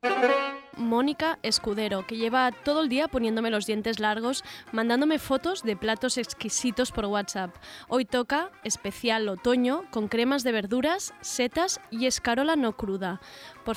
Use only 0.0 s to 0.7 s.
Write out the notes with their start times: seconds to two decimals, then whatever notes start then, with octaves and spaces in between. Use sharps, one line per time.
0.03 B3
0.09 G4
0.15 C4
0.21 B3
0.27 C#4